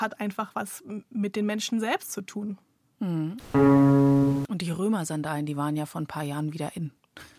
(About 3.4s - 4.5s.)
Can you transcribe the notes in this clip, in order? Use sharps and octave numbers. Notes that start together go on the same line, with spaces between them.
C#3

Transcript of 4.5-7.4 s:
Und die Römersandalen, die waren ja vor ein paar Jahren wieder in.